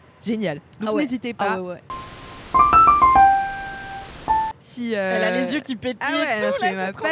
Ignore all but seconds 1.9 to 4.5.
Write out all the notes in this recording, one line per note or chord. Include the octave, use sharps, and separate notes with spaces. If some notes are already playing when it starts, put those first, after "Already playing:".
Already playing: C6
C6
D6
E6
D6
C6
G5
A5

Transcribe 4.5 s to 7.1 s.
si euh, Elle a les yeux qui pétillent ah c'est ma trop bien.